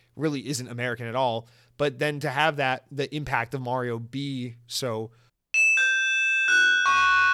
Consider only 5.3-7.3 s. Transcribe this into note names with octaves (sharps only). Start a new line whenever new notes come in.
E7
G6
F#6
C#6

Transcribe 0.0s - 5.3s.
really isn't American at all. But then to have that the impact of Mario be so